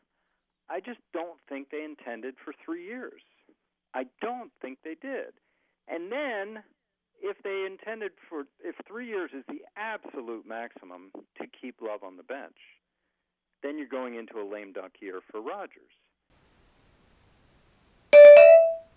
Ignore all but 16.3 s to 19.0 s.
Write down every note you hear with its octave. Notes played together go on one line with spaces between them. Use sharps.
D5
D5
E5